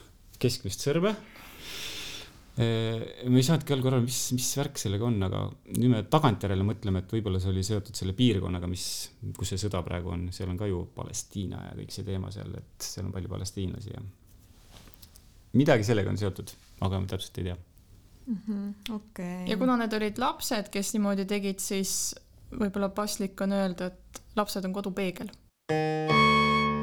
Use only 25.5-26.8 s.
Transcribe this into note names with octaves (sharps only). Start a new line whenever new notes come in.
D#3
D2 C#6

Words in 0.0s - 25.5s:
keskmist sõrme Me ei saanudki algul aru, mis, mis värk sellega on, aga nüüd me tagantjärele mõtleme, et võib-olla see oli seotud selle piirkonnaga, mis, kus see sõda praegu on, seal on ka ju Palestiina ja kõik see teema seal, et seal on palju palestiinlasi ja midagi sellega on seotud, aga ma täpselt ei tea. -hmm, okay. ja kuna need olid lapsed, kes niimoodi tegid, siis võib-olla paslik on öelda, et lapsed on kodupeegel